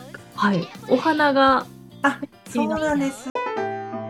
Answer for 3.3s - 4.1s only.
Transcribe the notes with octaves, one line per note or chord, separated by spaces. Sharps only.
B4
A4
A2 G4
A2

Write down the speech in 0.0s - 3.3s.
はい。お花が、あそうなんです。